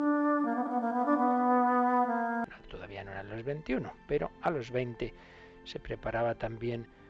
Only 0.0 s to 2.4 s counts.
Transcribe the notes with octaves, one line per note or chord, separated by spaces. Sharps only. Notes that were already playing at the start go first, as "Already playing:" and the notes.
Already playing: D4
A#3
B3
D4
B3
A#3
B3
D4
B3
A#3